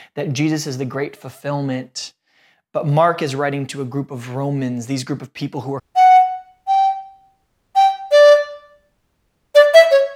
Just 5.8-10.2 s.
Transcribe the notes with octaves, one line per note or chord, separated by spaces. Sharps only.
F#5
G5
G5
D5
D5
E5
C#5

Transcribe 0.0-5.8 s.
that Jesus is the great fulfillment. But Mark is writing to a group of Romans, these group of people who are